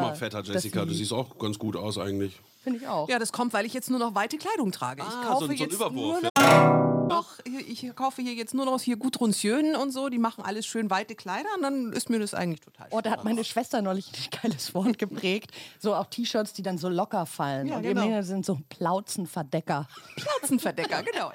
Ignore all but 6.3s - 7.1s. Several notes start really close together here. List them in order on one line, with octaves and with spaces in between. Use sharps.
C#4 B2 E3 D#3 G3